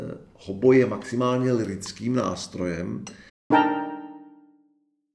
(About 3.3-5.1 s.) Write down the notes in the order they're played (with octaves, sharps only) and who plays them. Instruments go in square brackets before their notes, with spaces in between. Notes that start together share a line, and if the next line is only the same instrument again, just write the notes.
[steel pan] D4 D#4 A#4 G5 A5 A#5